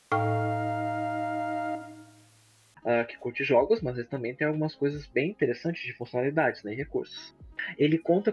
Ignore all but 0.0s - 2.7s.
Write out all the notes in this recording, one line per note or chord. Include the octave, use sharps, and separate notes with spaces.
A2 D#4 F5 G5 F6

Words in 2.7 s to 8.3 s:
que curte jogos, mas ele também tem algumas coisas bem interessantes de funcionalidades né, e recursos. Ele conta